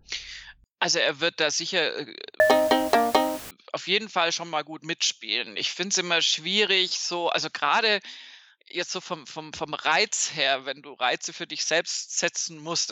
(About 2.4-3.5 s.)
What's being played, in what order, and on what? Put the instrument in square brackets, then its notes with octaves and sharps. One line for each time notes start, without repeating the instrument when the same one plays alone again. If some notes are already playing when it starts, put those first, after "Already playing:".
Already playing: [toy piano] D#5
[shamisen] C4 D#4
C4 D#4
A#3 D4
C4 D#4